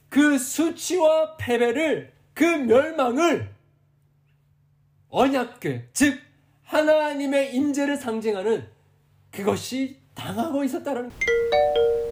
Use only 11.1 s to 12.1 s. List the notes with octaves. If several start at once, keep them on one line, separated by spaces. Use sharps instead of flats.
C7
A#4 B6
D5 F#5
A#4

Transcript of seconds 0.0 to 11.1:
그 수치와 패배를 그 멸망을 언약궤 즉 하나님의 임재를 상징하는 그것이 당하고 있었다라는